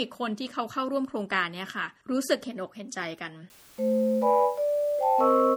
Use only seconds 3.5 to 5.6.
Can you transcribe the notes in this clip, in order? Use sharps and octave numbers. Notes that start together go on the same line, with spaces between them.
A3 C5
B4 D5 G#5 B5
D5
C5 G5 A5
C4 A#4 C5 D#5 C#6 E6